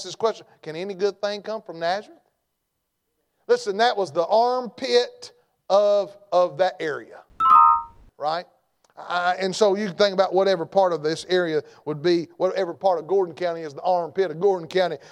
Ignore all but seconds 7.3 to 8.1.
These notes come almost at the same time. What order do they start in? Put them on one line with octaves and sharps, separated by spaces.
E6 C6 D#6 A#5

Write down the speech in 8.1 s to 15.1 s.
right? And so you can think about whatever part of this area would be, whatever part of Gordon County is the armpit of Gordon County.